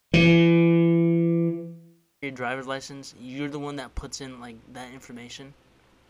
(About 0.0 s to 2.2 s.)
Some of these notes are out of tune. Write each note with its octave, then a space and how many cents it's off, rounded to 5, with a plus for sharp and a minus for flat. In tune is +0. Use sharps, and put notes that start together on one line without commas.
E3 +35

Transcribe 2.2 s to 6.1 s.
your driver's license, you're the one that puts in like that information.